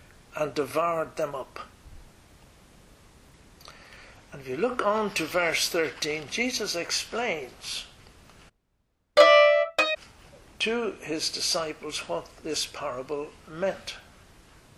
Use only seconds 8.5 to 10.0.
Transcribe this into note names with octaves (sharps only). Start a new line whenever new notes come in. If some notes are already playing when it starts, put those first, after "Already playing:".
D5 E5
D#5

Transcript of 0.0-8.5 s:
and devoured them up. And if you look on to verse 13, Jesus explains